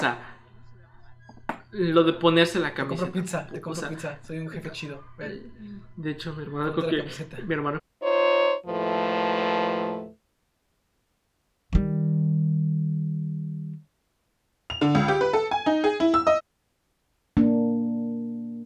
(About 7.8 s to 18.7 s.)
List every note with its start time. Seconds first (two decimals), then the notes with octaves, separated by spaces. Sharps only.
8.03 D#4 F4 C5 C#5
8.67 D#2 A2 F3 A3 B4
11.73 D#3 G3
14.70 F7
14.81 D3
14.95 C#2
15.08 G4
15.21 B4
15.33 A4
15.51 G#5
15.66 D#4
15.84 G#4
16.00 E4
16.14 E6
16.27 D#5
17.37 A#3 D4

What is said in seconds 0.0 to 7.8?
sea, lo de ponerse la Te compro camiseta. pizza, te O compro sea, pizza, soy un jefe chido. ven. De hecho, mi hermano camiseta. mi hermano